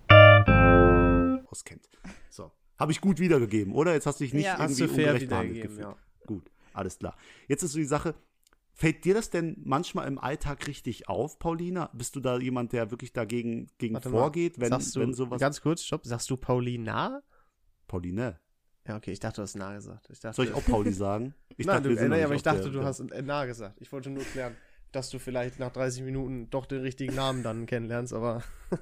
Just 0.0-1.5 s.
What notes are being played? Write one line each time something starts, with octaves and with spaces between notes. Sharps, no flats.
G#2 D5 D#5 F5
G#1 F2 C4